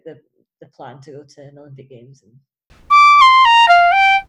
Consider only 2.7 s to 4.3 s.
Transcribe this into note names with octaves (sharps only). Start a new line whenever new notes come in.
D6
C6
A#5
F5
G5